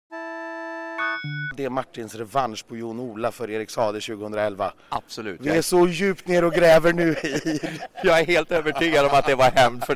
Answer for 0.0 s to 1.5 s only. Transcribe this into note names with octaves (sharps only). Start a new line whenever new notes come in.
E4 A5
C#6 D#6 F#6 G6 C#7
D3